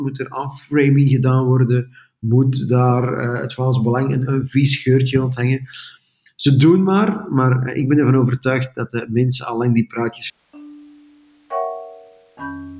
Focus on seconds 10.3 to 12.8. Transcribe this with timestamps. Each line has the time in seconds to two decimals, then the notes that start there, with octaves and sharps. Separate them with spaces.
10.53 D4
11.50 A#4 C#5 E5 F#5 G5 C#6
12.37 F2 D#3 C#4 B5 G6